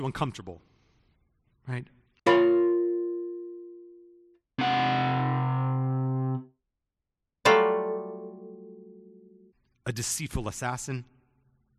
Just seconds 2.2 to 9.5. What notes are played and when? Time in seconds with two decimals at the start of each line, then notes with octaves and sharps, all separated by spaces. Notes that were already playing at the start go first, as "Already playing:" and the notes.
2.26 F4 A#4 C#5 B5
4.59 C3 F#5
7.45 F#3 G3 A3 F4 A4 D5